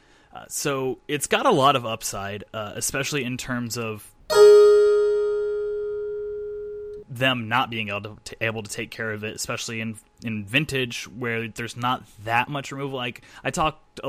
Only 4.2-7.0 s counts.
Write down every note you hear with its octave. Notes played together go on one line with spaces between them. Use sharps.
G#4 A#4 D#5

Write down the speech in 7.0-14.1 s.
them not being able to, to, able to take care of it, especially in in vintage where there's not that much removal. Like I talked a